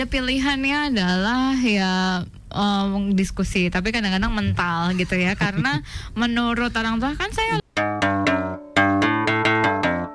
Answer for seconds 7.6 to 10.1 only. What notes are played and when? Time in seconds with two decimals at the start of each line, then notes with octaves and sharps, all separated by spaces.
7.77 G#2
8.02 G2
8.27 F#2
8.76 G2
9.02 A2
9.27 A2
9.45 A2
9.64 G2
9.83 F2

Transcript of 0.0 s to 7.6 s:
pilihannya adalah ya um, diskusi, tapi kadang-kadang mental gitu ya, karena menurut orang tua kan saya